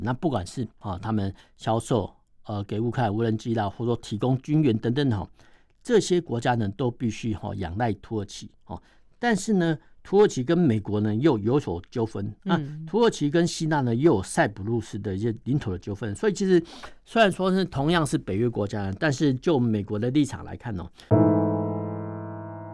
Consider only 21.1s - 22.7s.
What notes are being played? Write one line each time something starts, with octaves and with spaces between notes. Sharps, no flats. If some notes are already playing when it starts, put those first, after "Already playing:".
G#2 E3 A3 E4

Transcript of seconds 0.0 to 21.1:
那不管是啊他们销售。呃，给乌克兰无人机啦，或者说提供军援等等哈，这些国家呢都必须哈仰赖土耳其哦。但是呢，土耳其跟美国呢又有所纠纷，那土耳其跟希腊呢又有塞浦路斯的一些领土的纠纷。所以其实虽然说是同样是北约国家，但是就美国的立场来看呢，